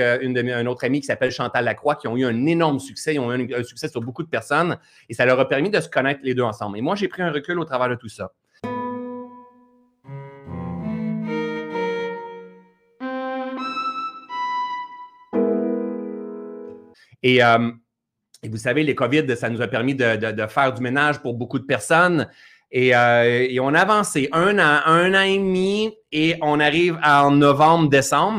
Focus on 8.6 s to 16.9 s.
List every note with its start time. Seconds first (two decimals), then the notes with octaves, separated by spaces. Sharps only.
8.64 B3
10.06 C#3
10.46 F2 B2
10.78 E3 A3
11.23 D#4 A#4
11.71 F#3 A#4
13.00 C4
13.60 E6
14.30 B5
15.33 G#3 B3 E4 A#4 B4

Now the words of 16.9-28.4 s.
Et, et vous savez, les COVID, ça nous a permis de, faire du ménage pour beaucoup de personnes. Euh, et, on a avancé un an, un an et demi et on arrive en novembre, décembre.